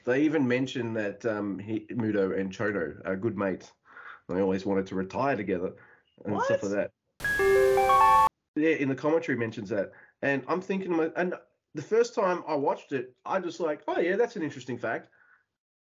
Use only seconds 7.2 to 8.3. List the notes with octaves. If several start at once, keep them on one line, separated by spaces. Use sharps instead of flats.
G#6
G4
C5
G5
C#6
A5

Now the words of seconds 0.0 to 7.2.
They even mention that um, he, Muto and Chono are good mates. They always wanted to retire together and stuff like that.